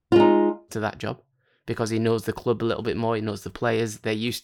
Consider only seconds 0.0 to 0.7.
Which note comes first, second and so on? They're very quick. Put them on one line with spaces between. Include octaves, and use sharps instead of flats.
F4 G#3 D#4